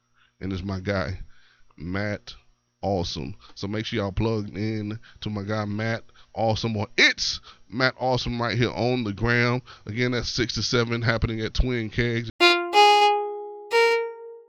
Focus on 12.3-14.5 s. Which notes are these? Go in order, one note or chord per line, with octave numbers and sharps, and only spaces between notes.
F4
G#4
A#4